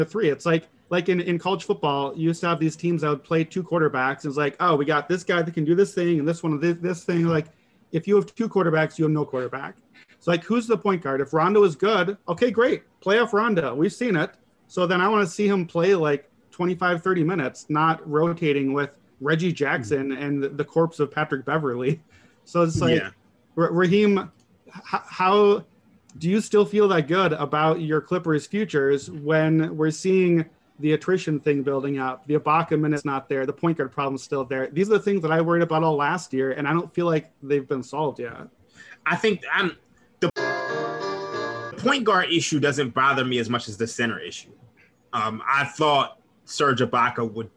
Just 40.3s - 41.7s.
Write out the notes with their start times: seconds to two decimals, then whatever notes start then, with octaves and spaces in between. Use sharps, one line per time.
40.36 C3 G3 D4 F4 G#4
40.68 G2 D#3 A#3
41.00 G3 D4 G4
41.32 A#2 G#3 D4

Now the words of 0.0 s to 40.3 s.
three? It's like like in, in college football, you used to have these teams that would play two quarterbacks. And it's like, oh, we got this guy that can do this thing and this one this, this thing. Like, if you have two quarterbacks, you have no quarterback. So like, who's the point guard? If Rondo is good, okay, great, playoff Rondo. We've seen it. So then I want to see him play like 25, 30 minutes, not rotating with Reggie Jackson mm-hmm. and the, the corpse of Patrick Beverley. So it's like, Yeah. Ra- Raheem, how do you still feel that good about your Clippers futures when we're seeing the attrition thing building up? The Ibaka minute's not there. The point guard problem's still there. These are the things that I worried about all last year, and I don't feel like they've been solved yet. I think I'm the